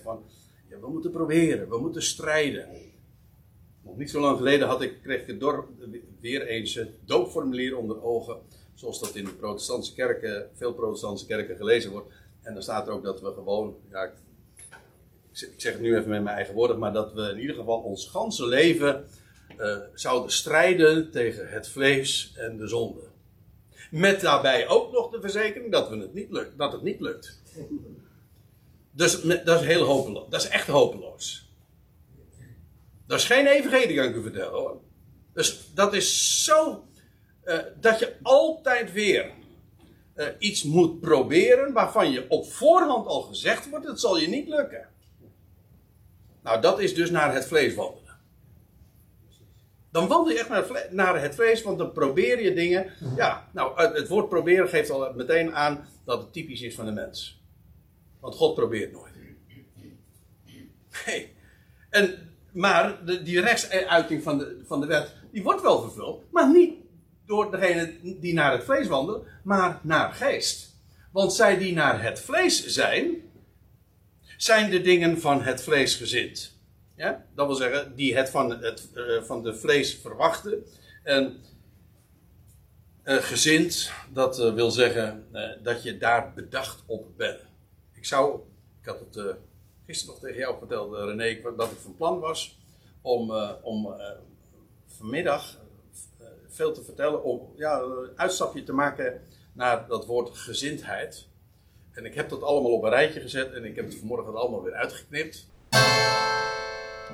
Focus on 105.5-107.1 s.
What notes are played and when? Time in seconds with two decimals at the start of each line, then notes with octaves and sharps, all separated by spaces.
105.73 A4 C5 C#5 E5 F#5 A5